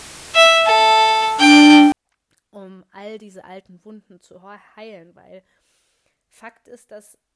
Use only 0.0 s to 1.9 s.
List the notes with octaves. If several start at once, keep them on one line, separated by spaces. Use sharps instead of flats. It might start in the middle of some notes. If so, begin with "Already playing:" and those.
E5
A4
D4 G5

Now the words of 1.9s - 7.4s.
um all diese alten Wunden zu heilen, weil Fakt ist, dass